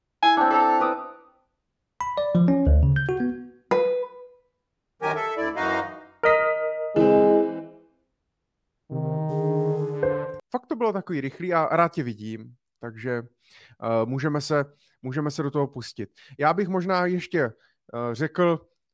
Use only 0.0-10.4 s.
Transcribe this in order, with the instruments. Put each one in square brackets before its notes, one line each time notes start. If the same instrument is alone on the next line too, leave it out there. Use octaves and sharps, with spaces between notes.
[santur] E4 [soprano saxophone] G#5
[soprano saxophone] A3 [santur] C4 D4
[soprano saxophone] A4 [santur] E5 A#5
[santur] B4 D6 D#6
[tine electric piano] B5
D5
F3
C#4
D2
C#3
G6
F#4
B3
[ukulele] B4
[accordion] F#2 D#3 F#3 G4 A#4 G#5
A4 E5
D2 E4 D5
F#2 E3 D#4 F#4 D#5 F5
[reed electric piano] A#4 D#5 D#6 [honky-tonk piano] F6 B6
[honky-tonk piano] E3 C4 [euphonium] G#3
[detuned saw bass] C3 [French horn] D#3
[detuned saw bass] D3 [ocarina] G#4
[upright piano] C5